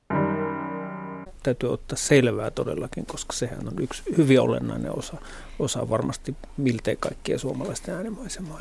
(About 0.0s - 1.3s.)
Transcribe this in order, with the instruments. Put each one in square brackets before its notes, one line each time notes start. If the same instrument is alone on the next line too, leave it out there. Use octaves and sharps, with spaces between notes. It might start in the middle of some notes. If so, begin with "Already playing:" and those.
[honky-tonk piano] F#2 D#3 G3